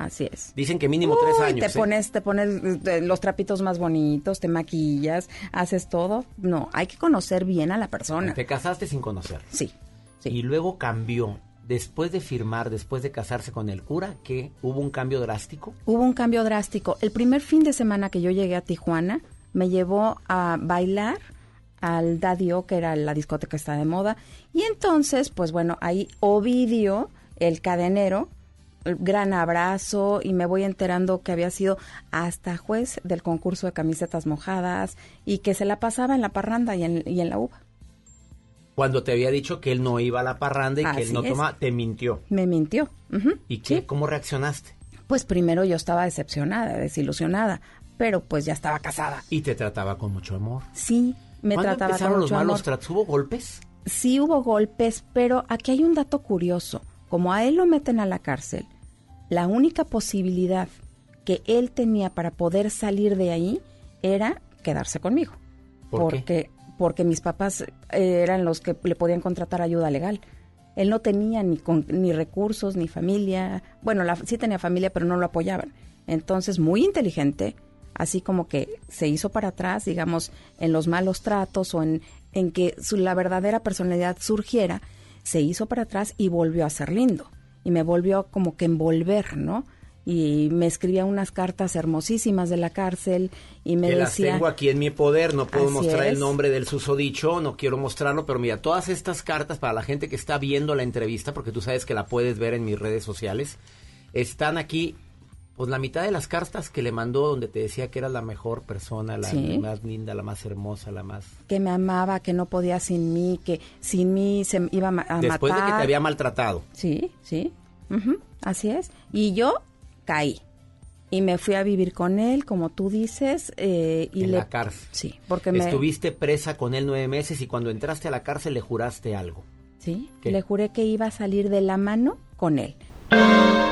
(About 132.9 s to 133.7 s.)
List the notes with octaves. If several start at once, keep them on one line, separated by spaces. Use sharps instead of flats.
G3 A3 D#4 C5 C#5 F5 G6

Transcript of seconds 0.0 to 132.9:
Así es. Dicen que mínimo tres años. Te ¿eh? pones, te pones eh, los trapitos más bonitos, te maquillas, haces todo. No, hay que conocer bien a la persona. Te casaste sin conocer. Sí, Y luego cambió. Después de firmar, después de casarse con el cura, que hubo un cambio drástico. Hubo un cambio drástico. El primer fin de semana que yo llegué a Tijuana, me llevó a bailar al Dadio, que era la discoteca que está de moda. Y entonces, pues bueno, ahí Ovidio, el cadenero, el gran abrazo y me voy enterando que había sido hasta juez del concurso de camisetas mojadas y que se la pasaba en la parranda y en, y en la uva. Cuando te había dicho que él no iba a la parranda y que él no tomaba, te mintió. Me mintió. ¿Y qué? ¿Cómo reaccionaste? Pues primero yo estaba decepcionada, desilusionada, pero pues ya estaba casada. Y te trataba con mucho amor. Sí, me ¿Cuándo trataba empezaron con los mucho malos amor. tratos? ¿Hubo golpes? Sí hubo golpes, pero aquí hay un dato curioso. Como a él lo meten a la cárcel, la única posibilidad que él tenía para poder salir de ahí era quedarse conmigo. ¿Por qué? Porque, mis papás eh, eran los que le podían contratar ayuda legal. Él no tenía ni, con- ni recursos, ni familia. Bueno, la- sí tenía familia, pero no lo apoyaban. Entonces, muy inteligente, así como que se hizo para atrás, digamos, en los malos tratos o en, en que su, la verdadera personalidad surgiera, se hizo para atrás y volvió a ser lindo. Y me volvió como que envolver, ¿no? Y me escribía unas cartas hermosísimas de la cárcel y me que las decía... tengo aquí en mi poder, no puedo mostrar el nombre del susodicho, no quiero mostrarlo, pero mira, todas estas cartas para la gente que está viendo la entrevista, porque tú sabes que la puedes ver en mis redes sociales, están aquí, pues la mitad de las cartas que le mandó donde te decía que era la mejor persona, la Sí. más linda, la más hermosa, la más... que me amaba, que no podía sin mí, que sin mí se iba a ma- a Después de matar. que te había maltratado. Sí, sí. así es. Y yo caí. Y me fui a vivir con él, como tú dices. eh, y en le, la cárcel. Sí, porque me... Estuviste presa con él nueve meses y cuando entraste a la cárcel le juraste algo. Sí, ¿Qué? le juré que iba a salir de la mano con él.